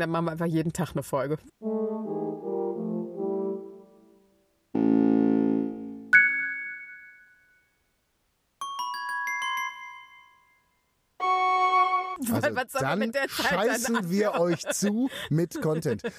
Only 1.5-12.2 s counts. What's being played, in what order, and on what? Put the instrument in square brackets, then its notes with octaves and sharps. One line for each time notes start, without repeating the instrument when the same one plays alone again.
[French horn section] G#3 A3
E3 A3 D#4 G4 G#4
G3 F4 G4 A#4
F3 A3
G3 A3 E4 G4
[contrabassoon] A1
[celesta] F#6 G#6 C#7
[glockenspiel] C#6
B5
G#6
G#6
C7
C6
C7
[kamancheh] F#4 C#6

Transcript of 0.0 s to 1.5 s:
dann machen wir einfach jeden Tag eine Folge.